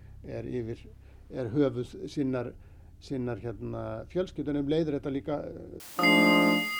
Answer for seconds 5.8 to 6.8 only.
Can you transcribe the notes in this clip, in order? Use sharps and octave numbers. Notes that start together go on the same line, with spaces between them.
F3 G#3 A3 D4 D#4 D#6 C7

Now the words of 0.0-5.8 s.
er yfir, er höfuð sinnar, sinnar hérna, fjölskyldunum leiður þetta líka